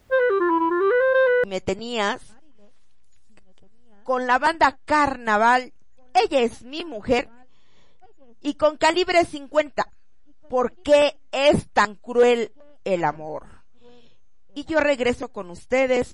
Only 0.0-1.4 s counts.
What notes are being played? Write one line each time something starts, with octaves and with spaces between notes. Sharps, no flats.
C5
B4
G4
F4
E4
E4
F4
G4
B4
C5
C5
B4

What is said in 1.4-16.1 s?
me tenías, con la banda Carnaval, ella es mi mujer, y con calibre 50, ¿por qué es tan cruel el amor? Y yo regreso con ustedes